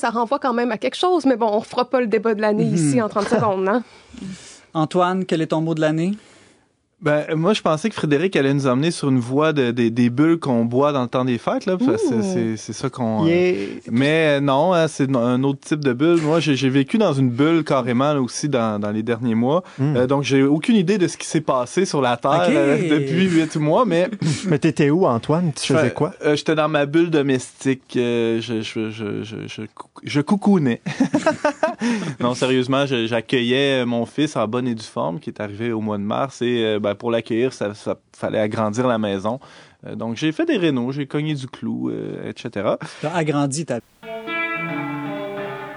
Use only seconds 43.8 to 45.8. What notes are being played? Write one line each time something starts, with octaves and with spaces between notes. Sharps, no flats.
A3
E4
E2
C#3
G3
C3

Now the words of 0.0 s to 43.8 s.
ça renvoie quand même à quelque chose. Mais bon, on fera pas le débat de l'année mhm. ici en 30 secondes, non? Antoine, quel est ton mot de l'année? Ben, moi, je pensais que Frédéric allait nous emmener sur une voie de, des bulles qu'on boit dans le temps des fêtes, là. C'est, c'est ça qu'on. Euh, mais euh, non, hein, c'est un autre type de bulle. Moi, j'ai vécu dans une bulle carrément aussi dans, dans les derniers mois. Hmm. Euh, donc, j'ai aucune idée de ce qui s'est passé sur la Terre depuis huit mois. Mais mais t'étais où, Antoine? Tu faisais quoi? J'étais dans ma bulle domestique. je, je, je, je, je, je coucounais. non, sérieusement, j'accueillais mon fils en bonne et due forme qui est arrivé au mois de mars et ben, pour l'accueillir, ça, fallait agrandir la maison. Euh, donc, j'ai fait des rénaux, j'ai cogné du clou, euh, etc. Tu as agrandi ta